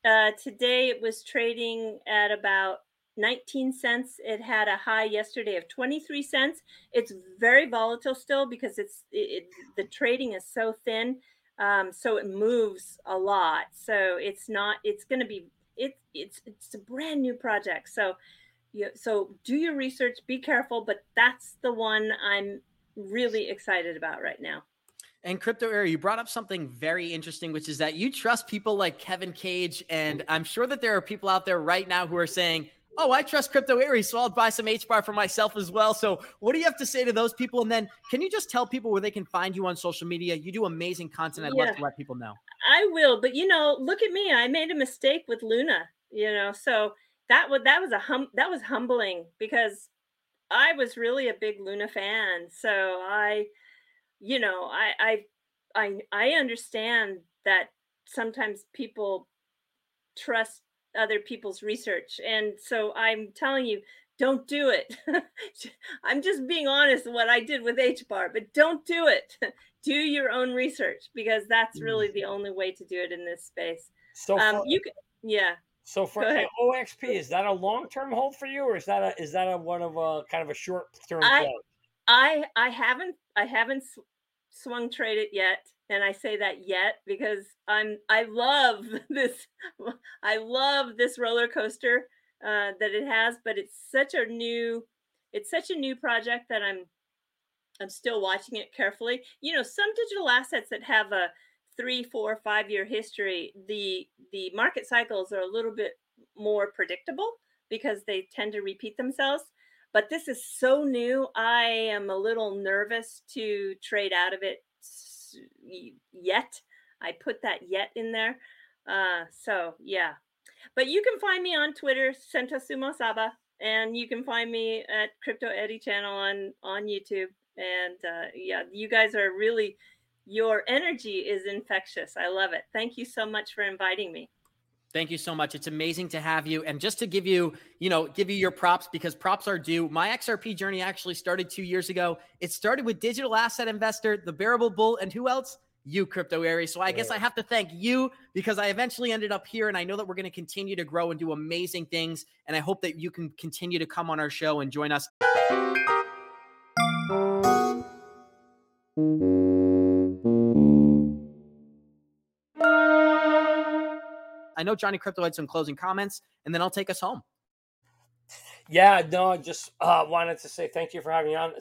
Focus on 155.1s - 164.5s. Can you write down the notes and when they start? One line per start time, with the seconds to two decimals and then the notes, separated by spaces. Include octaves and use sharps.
155.21 A#4 B4 G5 G#5 F#6
155.35 B4 D#5 F5 G5
155.50 C4 F#4 G4
155.75 G6 C7 D7 D#7
155.87 G4 A#4 A#5 D#6
156.77 E3 A#3 F5 D6
157.10 G3 E5 A#5 E6
157.43 B3 F4 F#4 G#4 A#4 F#5
158.97 D#3
159.20 F#2
160.24 A#2
160.54 D2
162.61 D#4 E5 F6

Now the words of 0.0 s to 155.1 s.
Uh, today it was trading at about 19 cents. It had a high yesterday of 23 cents. It's very volatile still because it's it, it, the trading is so thin. Um, so it moves a lot. So it's not, it's going to be, it, it's, it's a brand new project. So, you, so do your research, be careful, but that's the one I'm really excited about right now. And Crypto Eri, you brought up something very interesting, which is that you trust people like Kevin Cage. And I'm sure that there are people out there right now who are saying, oh, I trust Crypto Eri's, so I'll buy some HBAR for myself as well. So, what do you have to say to those people? And then, can you just tell people where they can find you on social media? You do amazing content. I'd yeah, love to let people know. I will, but you know, look at me. I made a mistake with Luna. You know, so that was that was a hum that was humbling because I was really a big Luna fan. So I, you know, I I I I understand that sometimes people trust other people's research. And so I'm telling you, don't do it. I'm just being honest what I did with HBAR, but don't do it. do your own research because that's really the mm-hmm. only way to do it in this space. So um, for, you can, yeah. So for OXP, is that a long term hold for you, or is that a is that a one of a kind of a short term I, I I haven't I haven't swung traded it yet and I say that yet because I'm I love this I love this roller coaster uh, that it has, but it's such a new it's such a new project that I'm I'm still watching it carefully. You know, some digital assets that have a three, four, five year history, the the market cycles are a little bit more predictable because they tend to repeat themselves. But this is so new. I am a little nervous to trade out of it yet. I put that yet in there. Uh, so yeah, But you can find me on Twitter, Sentosumosaba, and you can find me at Crypto Eri channel on on YouTube. And uh, yeah, you guys are really your energy is infectious. I love it. Thank you so much for inviting me. Thank you so much. It's amazing to have you. And just to give you, you know, give you your props because props are due. My XRP journey actually started two years ago. It started with digital asset investor, the bearable bull, and who else? You, Crypto Eri's. So I yeah. guess I have to thank you because I eventually ended up here. And I know that we're going to continue to grow and do amazing things. And I hope that you can continue to come on our show and join us.